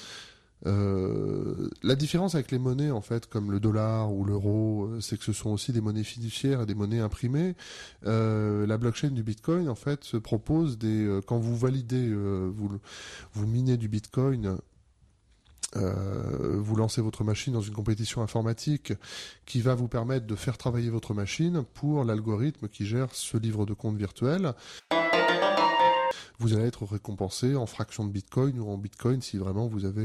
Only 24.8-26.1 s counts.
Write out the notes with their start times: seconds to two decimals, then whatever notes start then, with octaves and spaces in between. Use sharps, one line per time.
24.91 E3 E5
25.13 F3 A#4
25.28 F3
25.35 C#5
25.42 G3
25.57 E3 A#5
25.79 F3 C5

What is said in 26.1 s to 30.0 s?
Vous allez être récompensé en fraction de Bitcoin ou en Bitcoin si vraiment vous avez